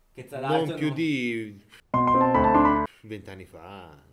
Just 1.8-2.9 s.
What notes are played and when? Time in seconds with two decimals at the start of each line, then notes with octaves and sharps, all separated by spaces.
1.94 B2 C6
2.07 C6
2.14 C4
2.21 A5
2.34 D2 B5
2.44 A5
2.54 D4 C6
2.65 B5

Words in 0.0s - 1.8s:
Che tra non l'altro più non- di